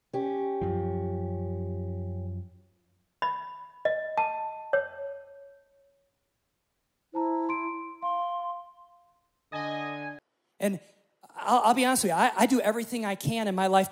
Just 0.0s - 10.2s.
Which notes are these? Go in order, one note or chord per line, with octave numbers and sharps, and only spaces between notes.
C#4 G4
F#2 F3
B5
D#5
A5
C#5
E4 C5 A5 A#5
C6 D7
F5 C6
D3 D#5 G#5